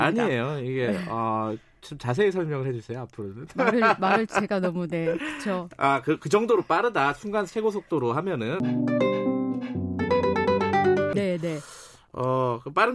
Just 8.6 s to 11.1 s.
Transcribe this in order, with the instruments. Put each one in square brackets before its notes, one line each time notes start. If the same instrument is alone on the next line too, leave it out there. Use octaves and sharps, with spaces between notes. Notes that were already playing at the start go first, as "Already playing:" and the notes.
Already playing: [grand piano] B2 D3 A3
D4
[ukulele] D5
[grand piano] G3 [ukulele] C5
[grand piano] C4
B3
F#2
[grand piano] E2 [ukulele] A4
[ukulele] B4
[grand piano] G3 [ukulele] B4
[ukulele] A4
[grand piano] G2 [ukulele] B4
[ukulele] A4
[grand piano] D3 [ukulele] G4
[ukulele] F#4
[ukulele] D4 [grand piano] G4